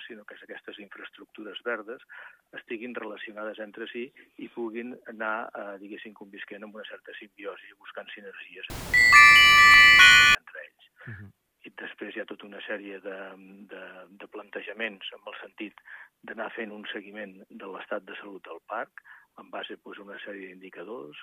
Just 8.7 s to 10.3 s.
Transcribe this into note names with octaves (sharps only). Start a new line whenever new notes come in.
B6 C7
D6 A6 C7 D7
D7 F#7
B6
D6 B6 D7
C#6 F#6 A#6 D#7 F#7 G7